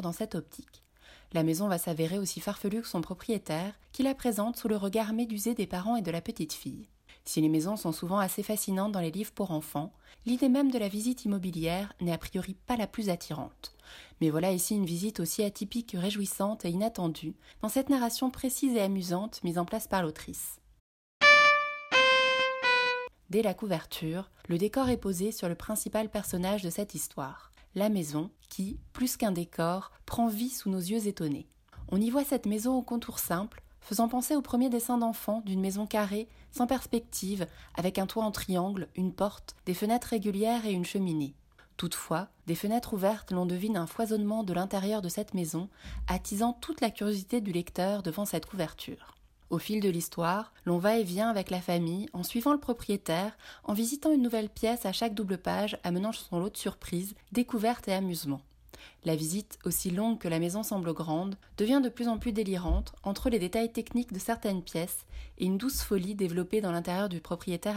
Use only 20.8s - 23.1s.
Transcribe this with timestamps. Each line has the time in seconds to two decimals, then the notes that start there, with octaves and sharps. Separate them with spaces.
21.22 D5
21.92 C5
22.63 B4